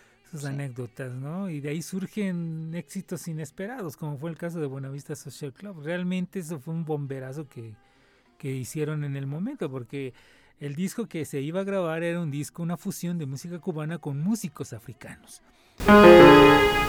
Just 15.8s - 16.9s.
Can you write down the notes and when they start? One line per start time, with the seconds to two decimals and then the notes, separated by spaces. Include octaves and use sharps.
15.88 G#3 G#4
16.03 F3
16.20 D3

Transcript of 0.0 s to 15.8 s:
sus sí. anécdotas, ¿no? Y de ahí surgen éxitos inesperados, como fue el caso de Buenavista Social Club. Realmente eso fue un bomberazo que, que hicieron en el momento, porque el disco que se iba a grabar era un disco, una fusión de música cubana con músicos africanos.